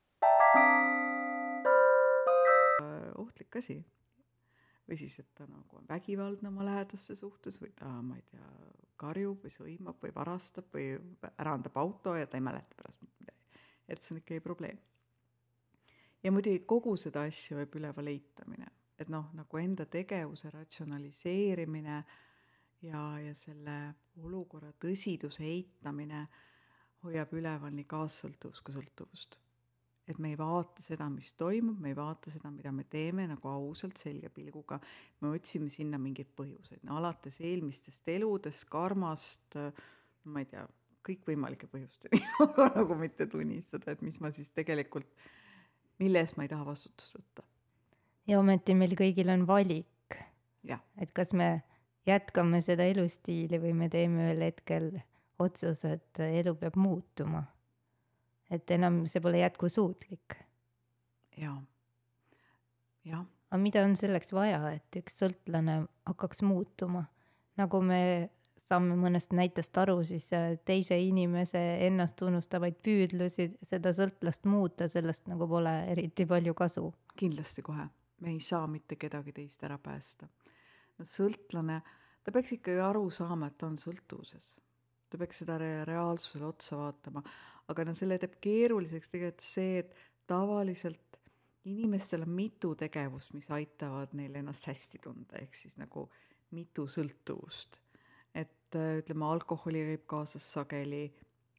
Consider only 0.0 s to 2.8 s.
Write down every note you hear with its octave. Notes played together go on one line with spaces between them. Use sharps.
D5 E5 G5 A5 A#5
F5 A5 A#5 D6 G#6 B6
C4 D4 F5 D#6 B6 D7
C5 D5 B5 F6
C5 F5 D#6
D5 D#6 E6 G6 A#6 B6